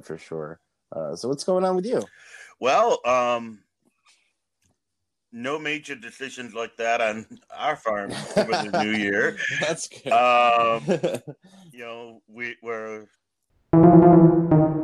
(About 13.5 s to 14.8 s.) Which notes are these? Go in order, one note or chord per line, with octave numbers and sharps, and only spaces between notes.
E3
F3
E3
F3
E3
D#3